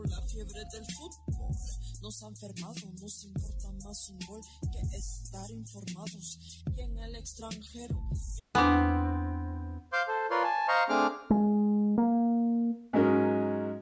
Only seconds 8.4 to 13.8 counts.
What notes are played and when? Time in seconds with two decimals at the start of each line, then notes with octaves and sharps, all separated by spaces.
8.55 E2 B3 C4 D4
9.93 C5 F5 C6 D6 G6
10.08 A4 C5
10.30 F4 A#4 B4 C#5 D5 C6
10.43 G#5 A5
10.68 C5 D#5 F5 A#5 C6 C#6
10.89 A3 C4 D4 G#4 D6 F6
11.30 G#3
11.98 A#3
12.93 G#2 F#3 G#3 C#4 A#4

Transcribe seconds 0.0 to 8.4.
La fiebre del fútbol nos ha enfermado. Nos importa más un gol que estar informados. Y en el extranjero.